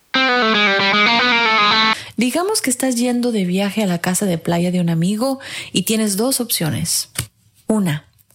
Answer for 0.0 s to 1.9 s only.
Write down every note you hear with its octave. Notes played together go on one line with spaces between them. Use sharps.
C4
B3
A3
G#3
G3
G3
G#3
A#3
B3
A#3
A3
G#3
A3